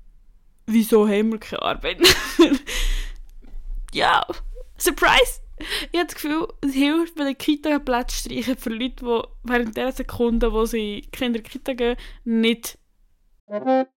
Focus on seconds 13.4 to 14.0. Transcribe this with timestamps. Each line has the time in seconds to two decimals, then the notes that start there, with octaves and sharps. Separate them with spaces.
13.51 G#3
13.58 C3
13.65 C4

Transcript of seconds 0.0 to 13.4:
wieso haben wir keine Arbeit? ja, Surprise! Ich habe das Gefühl, es hilft bei den Kita Plätze streichen für Leute, die während der Sekunden, wo sie Kinder in die Kita gehen, nicht